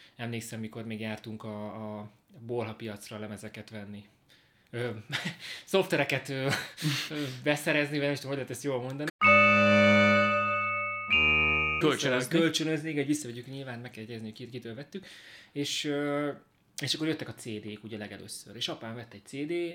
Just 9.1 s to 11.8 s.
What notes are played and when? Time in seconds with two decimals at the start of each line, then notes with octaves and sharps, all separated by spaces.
9.21 G#2 D5 D#6 F#6 C#7 E7
11.11 D#2 D7 D#7 F7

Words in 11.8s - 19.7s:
Kölcsönözni. Szóval kölcsönözni, hogy visszavegyük, nyilván meg kell jegyezni, hogy kit, kitől vettük. És ö, és akkor jöttek a CD-k ugye legelőször, és apám vett egy CD